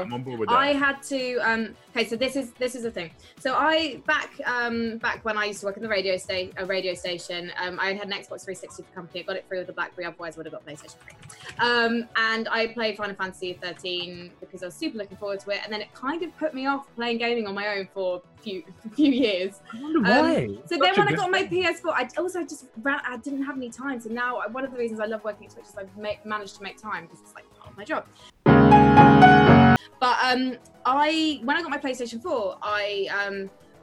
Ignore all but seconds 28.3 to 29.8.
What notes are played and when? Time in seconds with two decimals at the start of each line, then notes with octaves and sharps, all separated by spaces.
28.46 D#2 C#3 G#3
28.71 G#5
28.97 D#2 C#3 G#3 G#5
29.22 F#5
29.46 F#2 C#3 A#3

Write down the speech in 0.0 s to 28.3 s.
I'm on board with that. I had to um okay so this is this is the thing. So I back um back when I used to work in the radio sta- a radio station, um I had an Xbox 360 for company. I got it free with the BlackBerry, otherwise I would have got PlayStation 3. Um and I played Final Fantasy 13 because I was super looking forward to it and then it kind of put me off playing gaming on my own for a few few years. I wonder Um, why. so Such then when I got my. PS4, I also just ran, I didn't have any time. So now one of the reasons I love working at Twitch is I've ma- managed to make time because it's like part of my job.